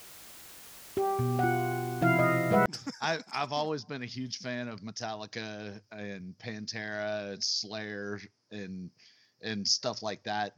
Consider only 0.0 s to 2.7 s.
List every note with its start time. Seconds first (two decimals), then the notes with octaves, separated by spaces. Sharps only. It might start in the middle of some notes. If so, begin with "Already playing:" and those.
0.97 G4
1.19 B2
1.39 F4 F#5
2.01 C3 F3 E4 F5
2.19 D#5
2.50 G3 G#3 B4 E5 F#5